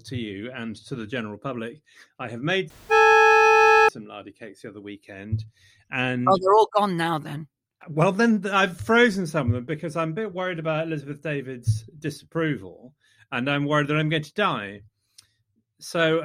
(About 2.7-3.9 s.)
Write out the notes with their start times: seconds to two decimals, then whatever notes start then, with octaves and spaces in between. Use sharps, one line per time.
2.91 A4 G#5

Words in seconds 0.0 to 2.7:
to you and to the general public, I have made